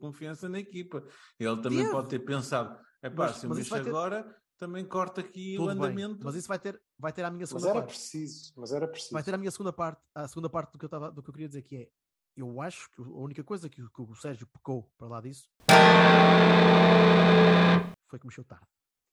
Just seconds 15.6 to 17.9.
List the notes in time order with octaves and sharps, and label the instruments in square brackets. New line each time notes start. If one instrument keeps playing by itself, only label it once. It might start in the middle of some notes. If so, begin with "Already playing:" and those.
[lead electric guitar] F2 G#3 [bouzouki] D#3 A3 A#4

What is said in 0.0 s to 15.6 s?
confiança na equipa. Ele também pode ter pensado, é pá, Mas- se eu mas isso mexo vai ter- agora, também corta aqui Tudo o bem, andamento. mas isso vai ter, vai ter a minha Mas segunda era parte. preciso, mas era preciso. Vai ter a minha segunda parte, a segunda parte do que eu, tava, do que eu queria dizer, que é eu acho que a única coisa que, o- que o Sérgio pecou para lá disso